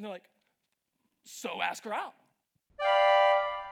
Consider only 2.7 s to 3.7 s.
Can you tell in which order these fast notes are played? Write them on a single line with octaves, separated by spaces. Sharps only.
D5 G5 F5 B5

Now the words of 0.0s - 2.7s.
they're like, so ask her out.